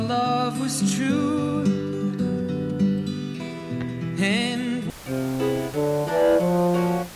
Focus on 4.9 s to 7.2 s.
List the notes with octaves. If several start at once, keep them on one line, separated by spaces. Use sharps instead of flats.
C3 F3
G#3 B3 E4
D3 F#3
E3 A#3 D4
F3 F#3
A#3 C#4 F#4